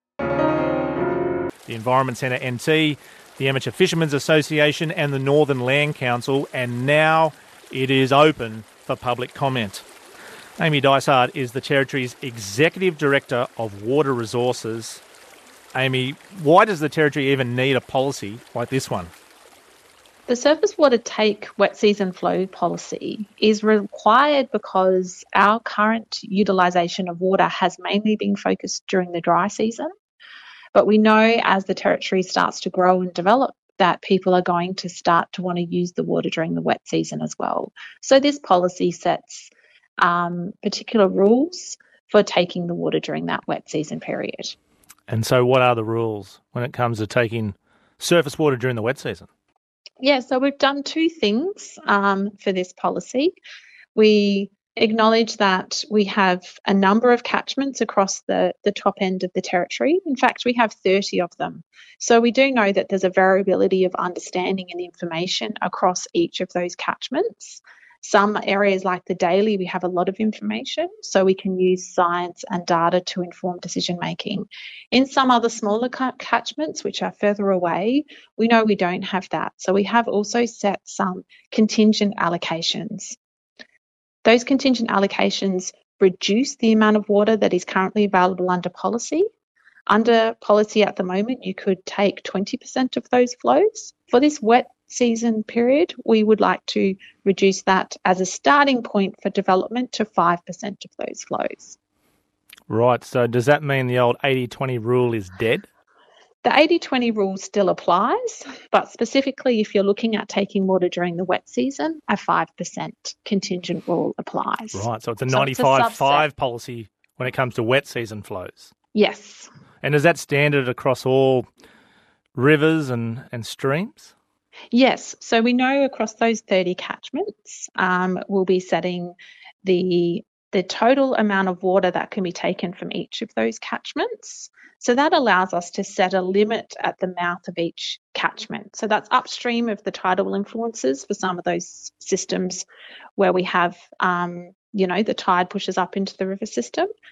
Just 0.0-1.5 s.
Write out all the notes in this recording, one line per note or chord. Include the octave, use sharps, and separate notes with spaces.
D#2 C#3 F3 C#4
C#4
D#4
C#4
C4
F#1 F#2 C#3 F3